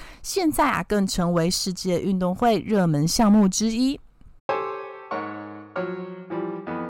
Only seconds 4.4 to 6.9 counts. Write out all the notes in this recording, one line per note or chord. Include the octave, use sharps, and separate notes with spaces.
G4 A4 C5 C#5 G#5
G#2 A#4 C#5 F#5 C#6
F3 F#3 F#4 C#5 F6
E3 F3 G3
F2 E3 B3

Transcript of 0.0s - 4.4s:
现在啊更成为世界运动会热门项目之一。